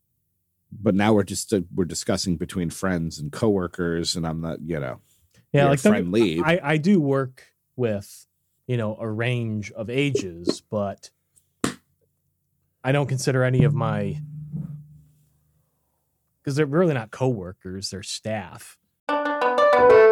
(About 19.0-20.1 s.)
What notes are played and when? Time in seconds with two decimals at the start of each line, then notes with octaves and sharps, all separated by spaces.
19.09 D4
19.25 D4
19.41 B3
19.58 D5
19.73 B3
19.79 B4
19.89 A3 A4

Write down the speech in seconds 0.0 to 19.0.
but now we're just uh, we're discussing between friends and coworkers, and I'm not, you know, yeah, like don't- I, I do work with, you know, a range of ages, but I don't consider any of my because they're really not coworkers; they're staff